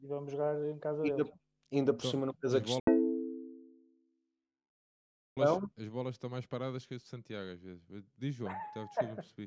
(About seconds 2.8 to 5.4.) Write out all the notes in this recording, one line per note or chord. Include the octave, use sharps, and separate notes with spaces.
C4 E4 A4